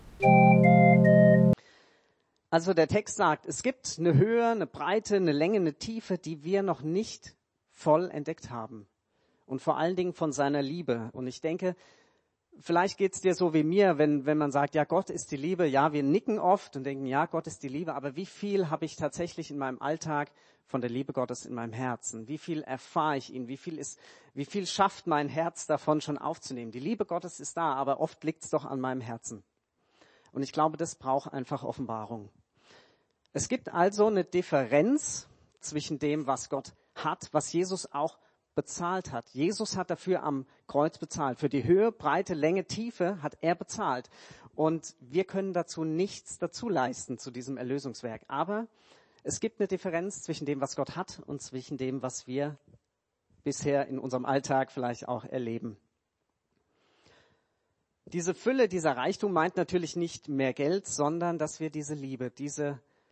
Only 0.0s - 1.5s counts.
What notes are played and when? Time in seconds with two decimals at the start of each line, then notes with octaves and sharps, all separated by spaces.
0.22 C3 F3 G#3 G5
0.64 F5
1.05 D#5